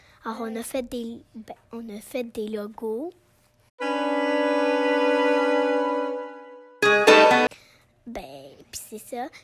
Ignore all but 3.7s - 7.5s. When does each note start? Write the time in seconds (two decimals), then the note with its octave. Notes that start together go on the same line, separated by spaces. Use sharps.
3.81 C#4 D4 B4
6.82 G#3 G#4
7.07 G3 A3 D#4 A4 B4 A5
7.31 B3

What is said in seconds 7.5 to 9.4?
Ben, puis c'est ça.